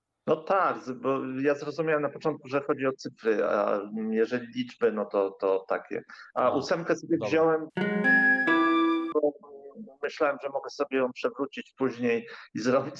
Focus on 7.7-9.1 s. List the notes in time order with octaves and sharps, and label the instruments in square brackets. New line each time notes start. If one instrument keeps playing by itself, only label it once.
[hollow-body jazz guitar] F#3 G#3
[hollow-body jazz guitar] C4 [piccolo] G#6
[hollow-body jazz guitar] E4 B4 [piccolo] D6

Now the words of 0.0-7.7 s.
No tak, bo ja zrozumiałem na początku, że chodzi o cyfry, a jeżeli liczby, no to, to takie. A no, ósemkę sobie dobra. wziąłem,